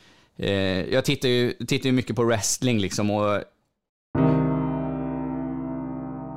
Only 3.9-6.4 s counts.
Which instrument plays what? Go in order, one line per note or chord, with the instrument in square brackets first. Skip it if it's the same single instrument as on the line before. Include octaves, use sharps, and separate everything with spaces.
[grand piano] C2 C3 D#3